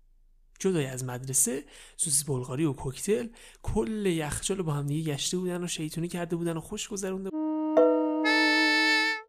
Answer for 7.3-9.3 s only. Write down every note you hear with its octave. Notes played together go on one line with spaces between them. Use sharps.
D#4
B4 E5
A4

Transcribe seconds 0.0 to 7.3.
جدای از مدرسه سوسیس بلغاری و کوکتل کل یخچال رو با هم دیگه گشته بودن و شیطونی کرده بودن و خوش گذرونده